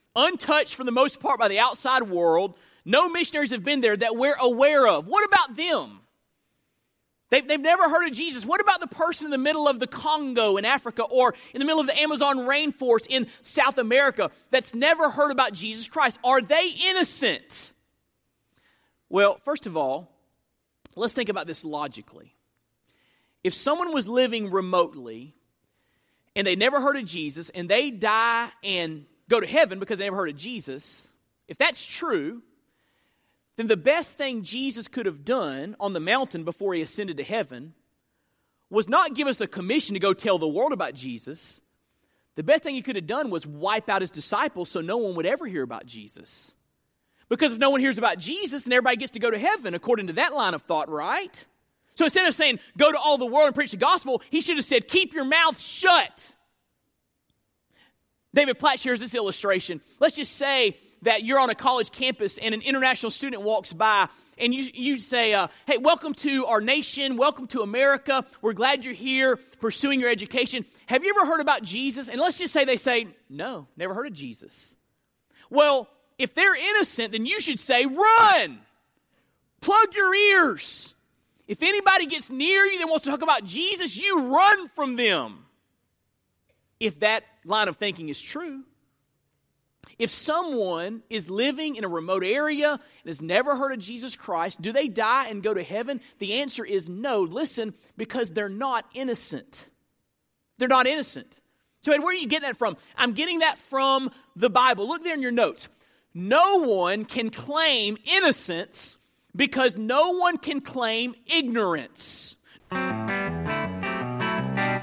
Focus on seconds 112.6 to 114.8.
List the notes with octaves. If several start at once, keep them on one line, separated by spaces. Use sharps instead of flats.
F#3 C4
A2
G3 B3
E2
D3 A3 E4
F#2
F#3 A3 C4 G4
B2
F#3 A3 E4
C2
B2 G3 D4 G4